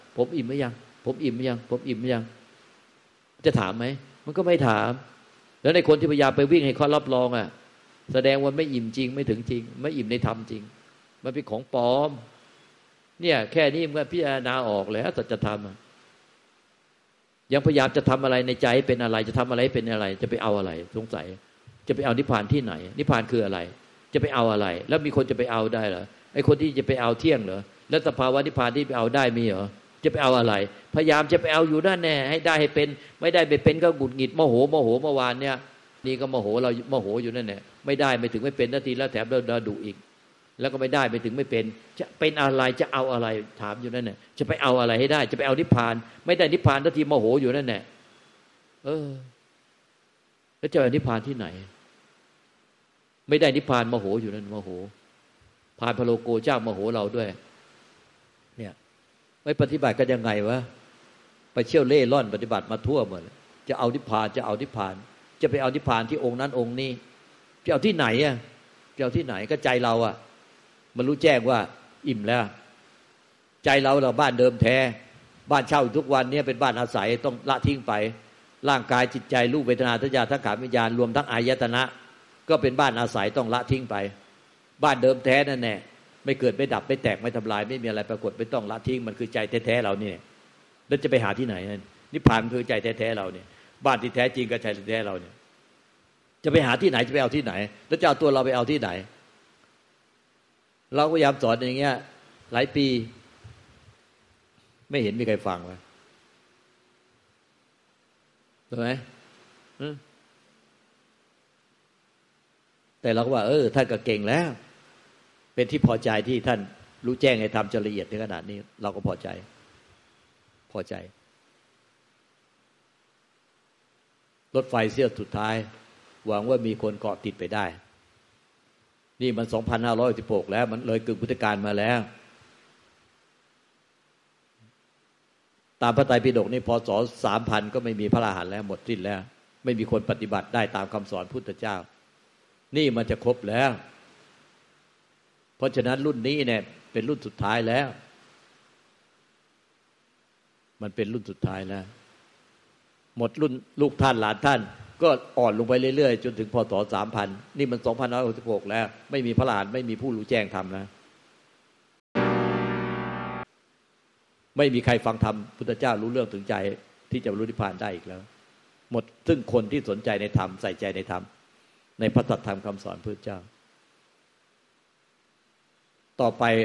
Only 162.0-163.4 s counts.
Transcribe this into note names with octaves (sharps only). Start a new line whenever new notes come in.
B1 B2 G3 A#3 D4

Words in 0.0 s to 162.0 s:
ผมอิ่มไหมยังผมอิ่มไหมยัง ผมอิ่มไหมยังจะถามไหมมันก็ไม่ถามแล้วในคนที่พยายามไปวิ่งให้เขารับรองอะแสดงว่าไม่อิ่มจริงไม่ถึงจริง ไม่อิ่มในธรรมจริงมันเป็นของปลอมเนี่ย แค่นี้มันพิจารณาออกแล้วสัจธรรมยังพยายามจะทำอะไรในใจเป็นอะไร จะทำอะไรเป็นอะไร จะไปเอาอะไร สงสัยจะไปเอานิพพานที่ไหน นิพพานคืออะไรจะไปเอาอะไร แล้วมีคนจะไปเอาได้เหรอไอ้คนที่จะไปเอาเที่ยงเหรอแล้วสภาวะนิพพานที่ไปเอาได้มีเหรอจะไปเอาอะไรพยายามจะไปเอาอยู่นั่นแน่ให้ได้ให้เป็นไม่ได้ไปเป็นก็หงุดหงิดโมโหโมโหเมื่อวานเนี่ยนี่ก็โมโหเราโมโหอยู่นั่นแน่ไม่ได้ไม่ถึงไม่เป็นนาทีแล้วแถมเราดุอีกแล้วก็ไม่ได้ไม่ถึงไม่เป็นจะเป็นอะไรจะเอาอะไรถามอยู่นั่นแน่จะไปเอาอะไรให้ได้ จะไปเอานิพพานไม่ได้นิพพานนาทีโมโหอยู่นั่นแน่เออแล้วจะเอานิพพานที่ไหนไม่ได้นิพพานโมโหอยู่นั่นโมโหพานพระโลโกเจ้าโมโหเราด้วยเนี่ยไปปฏิบัติกันยังไงวะไปเชี่ยวเล่ร่อนปฏิบัติมาทั่วหมดจะเอานิพพานจะเอานิพพานจะไปเอานิพพานที่องค์นั้นองค์นี้จะเอาที่ไหนอะจะเอาที่ไหนก็ใจเราอะมันรู้แจ้งว่าอิ่มแล้วใจเราเราบ้านเดิมแท้บ้านเช่าทุกวันนี้เป็นบ้านอาศัยต้องละทิ้งไปร่างกายจิตใจรูปเวทนาทัญญาทั้งขาวิญญาณรวมทั้งอายตนะก็เป็นบ้านอาศัยต้องละทิ้งไปบ้านเดิมแท้นั่นแน่ไม่เกิดไม่ดับไม่แตกไม่ทำลาย ไม่มีอะไรปรากฏไม่ต้องละทิ้งมันคือใจแท้ๆเราเนี่ยแล้วจะไปหาที่ไหนนั่นนิพพานคือใจแท้ๆเราเนี่ยบ้านที่แท้จริงกับใจแท้เราเนี่ยจะไปหาที่ไหนจะไปเอาที่ไหนแล้วจะเอาตัวเราไปเอาที่ไหนเราพยายามสอนอย่างเงี้ยหลายปีไม่เห็นมีใครฟังเลยถูกไหมแต่เราก็ว่า เออท่านก็เก่งแล้วเป็นที่พอใจที่ท่านรู้แจ้งให้ทำจนละเอียดในขนาดนี้ เราก็พอใจพอใจรถไฟเสี้ยวสุดท้ายหวังว่ามีคนเกาะติดไปได้นี่มัน 2,516 แล้ว มันเลยกึ่งพุทธกาลมาแล้ว ตามพระไตรปิฎกนี่พศสามพันก็ไม่มีพระอรหันต์แล้วหมดสิ้นแล้วไม่มีคนปฏิบัติได้ตามคำสอนพุทธเจ้านี่มันจะครบแล้วเพราะฉะนั้นรุ่นนี้เนี่ย เป็นรุ่นสุดท้ายแล้วมันเป็นรุ่นสุดท้ายแล้วหมดรุ่นลูกท่านหลานท่านก็อ่อนลงไปเรื่อยๆ จนถึงพศสามพันนี่มันสองพันร้อยหกสิบหกแล้ว ไม่มีพระหลานไม่มีผู้รู้แจ้งธรรมนะ